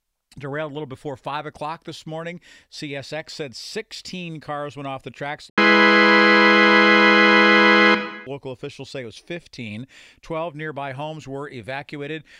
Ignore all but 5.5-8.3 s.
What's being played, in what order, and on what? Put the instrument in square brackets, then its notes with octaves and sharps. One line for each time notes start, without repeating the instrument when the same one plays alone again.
[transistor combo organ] G#3 E4 B4 G#5 C6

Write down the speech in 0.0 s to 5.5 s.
derailed a little before 5 o'clock this morning. CSX said 16 cars went off the tracks.